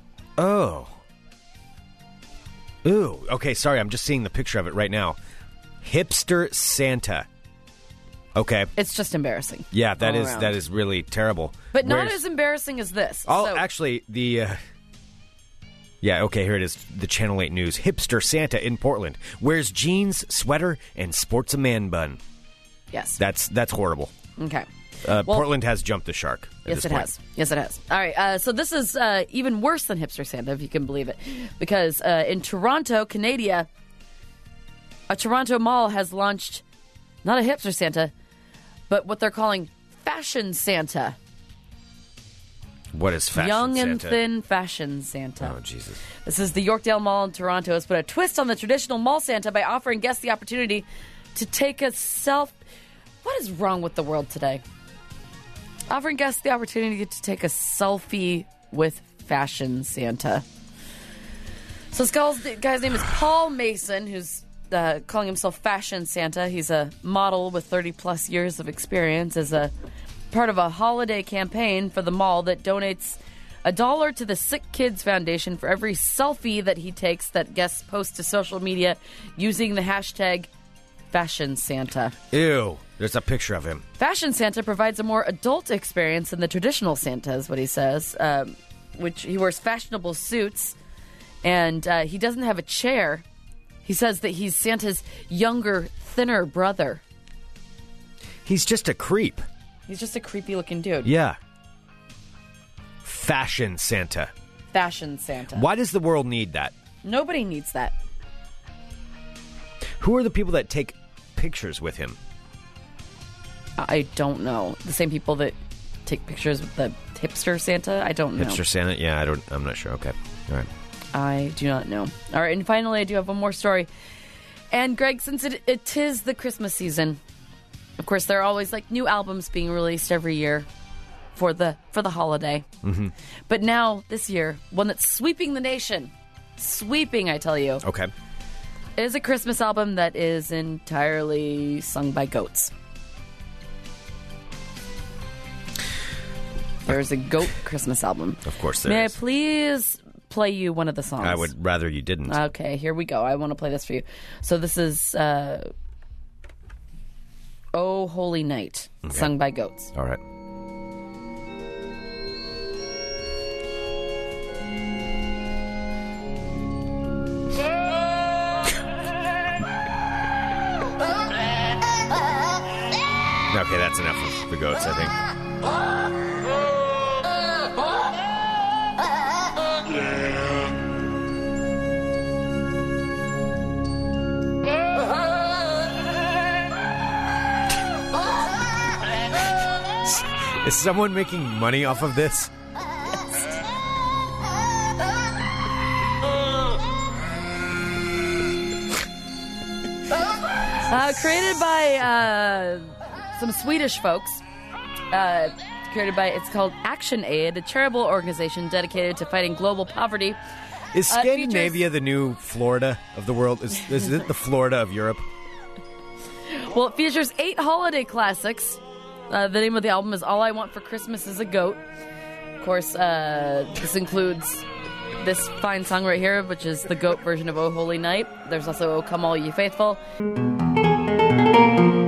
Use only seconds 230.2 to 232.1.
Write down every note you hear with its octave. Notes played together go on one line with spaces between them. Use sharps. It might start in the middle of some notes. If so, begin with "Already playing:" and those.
Already playing: G#3
B2
E2
A4
E2 G#4
G#3
A4
B2
G#4
A4
A#3 A#4
F3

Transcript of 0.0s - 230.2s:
Oh. Ooh. Okay. Sorry, I'm just seeing the picture of it right now. Hipster Santa. Okay. It's just embarrassing. Yeah, that is around. that is really terrible. But not as embarrassing as this. Oh, So- actually, the. Uh, yeah, okay, here it is. The Channel 8 News. Hipster Santa in Portland wears jeans, sweater, and sports a man bun. yes. That's that's horrible. okay. Uh, Well- Portland has jumped the shark. Yes, it point. has. Yes, it has. All right. Uh, so this is uh, even worse than hipster Santa, if you can believe it, because uh, in Toronto, Canada, a Toronto mall has launched not a hipster Santa, but what they're calling fashion Santa, What is fashion young and thin fashion Santa. Oh, Jesus. This is the Yorkdale Mall in Toronto has put a twist on the traditional mall Santa by offering guests the opportunity to take a self. What is wrong with the world today? Offering guests the opportunity to take a selfie with fashion Santa. So this guy's, guy's name is Paul Mason, who's uh, calling himself Fashion Santa. He's a model with 30 plus years of experience as a part of a holiday campaign for the mall that donates a dollar to the Sick Kids Foundation for every selfie that he takes that guests post to social media using the hashtag Fashion Santa. Ew. There's a picture of him. Fashion Santa provides a more adult experience than the traditional Santa, is what he says. Um, which he wears fashionable suits, and uh, he doesn't have a chair. He says that he's Santa's younger, thinner brother. He's just a creep. He's just a creepy looking dude. Yeah. Fashion Santa. Fashion Santa. Why does the world need that? Nobody needs that. Who are the people that take pictures with him? I don't know. The same people that take pictures with the hipster Santa? I don't know. Hipster Santa? Yeah, I don't. I'm not sure. Okay, all right. I do not know. All right, and finally, I do have one more story. And Greg, since it, it is the Christmas season, of course, there are always like new albums being released every year for the for the holiday. Mm-hmm. But now this year, one that's sweeping the nation, sweeping, I tell you, Okay. is a Christmas album that is entirely sung by goats. There's a goat Christmas album. Of course there May is. I please play you one of the songs? I would rather you didn't. Okay, here we go. I want to play this for you. So this is uh, "Oh Holy Night," sung by goats. all right. Okay, that's enough of the goats, I think. Is someone making money off of this? Uh, created by uh, some Swedish folks. Uh, created by it's called Action Aid, a charitable organization dedicated to fighting global poverty. Is Uh, Scandinavia the new Florida of the world? Is, is it the Florida of Europe? Well, it features eight holiday classics. Uh, the name of the album is All I Want for Christmas is a Goat. Of course, uh, this includes this fine song right here, which is the goat version of Oh Holy Night. There's also Oh Come All Ye Faithful.